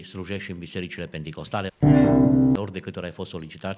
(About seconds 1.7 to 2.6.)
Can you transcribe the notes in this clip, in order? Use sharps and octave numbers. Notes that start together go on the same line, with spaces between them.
C2 D3
C2
C2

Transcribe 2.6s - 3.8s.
ori de câte ori ai fost solicitat